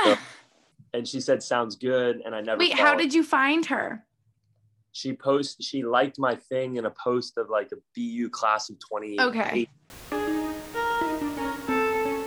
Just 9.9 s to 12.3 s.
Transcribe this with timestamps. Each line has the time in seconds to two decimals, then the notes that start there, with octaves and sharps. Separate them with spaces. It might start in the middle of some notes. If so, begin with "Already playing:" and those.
10.12 D4 G#4
10.27 D#4
10.74 A#4
11.01 E4
11.06 D#4
11.21 D4
11.37 C#4 A#4
11.68 C4 A4
12.05 C#4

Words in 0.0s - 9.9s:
So- and she said, sounds good. And I never Wait, how did you find her? she post she liked my thing in a post of like a BU class of 20 Okay.